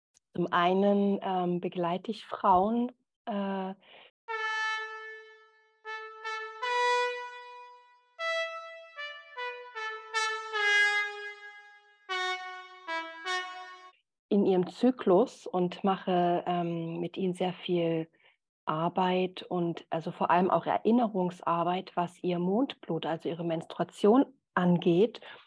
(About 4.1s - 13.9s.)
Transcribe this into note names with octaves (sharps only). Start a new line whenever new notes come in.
A4
A4
A4
B4
E5
D5
B4
A4
A4
G#4
F#4
E4
F#4